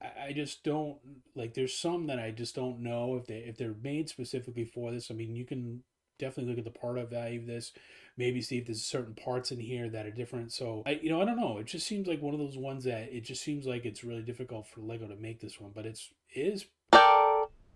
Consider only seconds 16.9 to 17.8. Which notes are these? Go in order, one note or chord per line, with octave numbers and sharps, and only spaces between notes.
A4 A#4 D5 G5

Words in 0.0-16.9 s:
I, I just don't like. There's some that I just don't know if they if they're made specifically for this. I mean, you can definitely look at the part of value of this. Maybe see if there's certain parts in here that are different. So i you know i don't know. It just seems like one of those ones that it just seems like it's really difficult for lego to make this one but it's it is